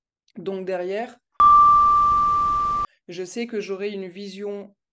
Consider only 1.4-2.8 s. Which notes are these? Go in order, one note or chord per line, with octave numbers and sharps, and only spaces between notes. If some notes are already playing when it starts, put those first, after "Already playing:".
Already playing: D6